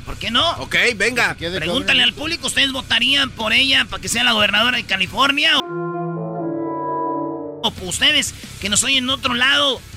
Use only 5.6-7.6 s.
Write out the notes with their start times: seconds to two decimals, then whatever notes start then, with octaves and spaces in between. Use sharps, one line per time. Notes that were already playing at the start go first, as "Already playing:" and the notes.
Already playing: F4
5.68 E3
5.91 E3
6.15 A2
6.34 F4
6.38 D3 E4
6.61 F#2
6.85 F#2
7.07 D3
7.30 D3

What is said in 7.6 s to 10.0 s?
¿O por ustedes que nos oyen en otro lado,